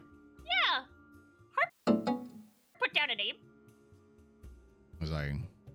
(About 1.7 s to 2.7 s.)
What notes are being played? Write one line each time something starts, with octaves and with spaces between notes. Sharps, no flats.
A2 F#3 C4 D4
B3 C#4